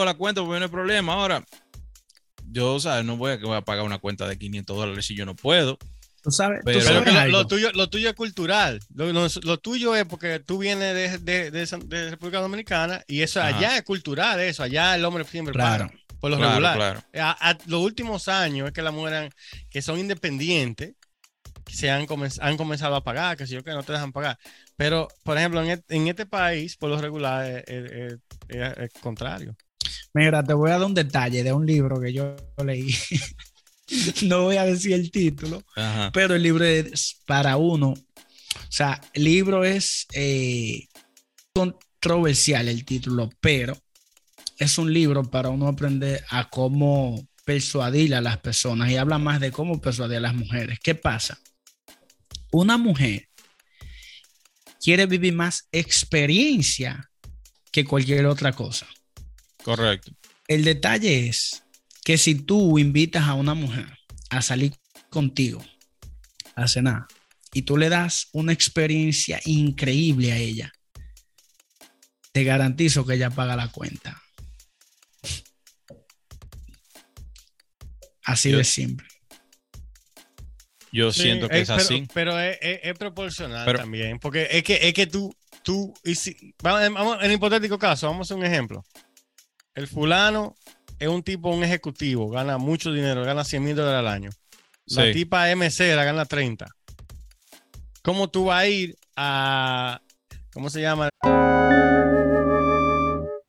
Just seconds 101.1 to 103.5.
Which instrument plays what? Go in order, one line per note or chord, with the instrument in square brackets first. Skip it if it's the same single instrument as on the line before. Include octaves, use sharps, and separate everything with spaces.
[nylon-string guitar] D#2 C4 [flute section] G#4 D5 [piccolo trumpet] F#5 [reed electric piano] B5
[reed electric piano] C#4 A6
[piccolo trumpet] D6